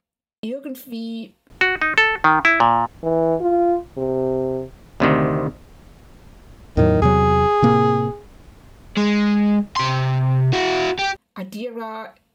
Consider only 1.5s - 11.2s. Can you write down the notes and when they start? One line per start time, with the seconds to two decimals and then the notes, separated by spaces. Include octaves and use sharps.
1.61 F#4
1.82 D#4
1.98 A4
2.24 D#3
2.45 E4
2.60 A#2
3.04 E3
3.41 F4
3.98 C3
5.00 D2 C3 D#3
6.77 E2 A2 D#3 F#3
7.02 E2 C3 F#3 G#4
7.62 A2 C3 A#3
8.97 G#3
9.76 C3 C6
10.53 E4 F#4
10.99 G4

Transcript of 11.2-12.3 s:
Adira